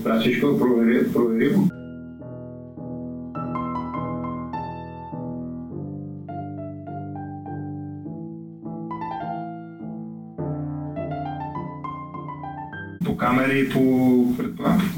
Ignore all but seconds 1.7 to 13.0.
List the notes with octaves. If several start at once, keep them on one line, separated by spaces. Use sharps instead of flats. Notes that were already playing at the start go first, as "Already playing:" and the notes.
Already playing: E2 B2 F6
E2 B2
E2 B2
E2 B2 E6
C6
B5
E2 B2 C6
C6
E2 B2 A5
E2 B2
G2 D3 F3
G2 D3 F3 F5
E5
G2 D3 F3 F5
G5
G2 D3 F3 G5
A2 E3
A2 E3
B5
A5
G5
A2 E3 F5
A2 E3
F2 D3 F3
F2 D3 F3 E5
F5
G5
A5
F2 D3 F3 B5
C6
F2 D3 F3 C6
B5
G5
A5
G2 E3 G6